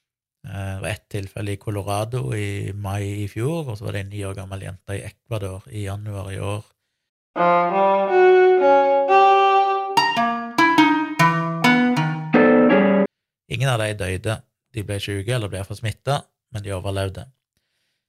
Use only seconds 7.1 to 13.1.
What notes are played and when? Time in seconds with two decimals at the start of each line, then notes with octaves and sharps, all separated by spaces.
7.37 F3
7.72 G3
8.10 F#4
8.59 C#4
9.09 G4
9.97 A#5
10.16 A#3
10.58 E4
10.78 D#4
11.19 E3
11.64 B3
11.97 D#3
12.34 B3 D#4 A4 C5 D5
12.69 G3 C#4 G4 G#4 C#5 D5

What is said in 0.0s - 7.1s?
Eh, det var ett tilfelle i Colorado i mai i fjor, og så var det en ni år gammel jente i Ecuador i januar i år.